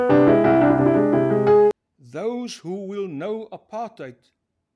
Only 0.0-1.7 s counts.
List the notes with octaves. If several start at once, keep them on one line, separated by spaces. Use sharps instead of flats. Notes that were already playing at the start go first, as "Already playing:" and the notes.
Already playing: B3
C3 D4
G#3 E4
C2 E4
C2 D4
E4
C3 D4
E4
G#3 D4
C3 E4
G#3
G#4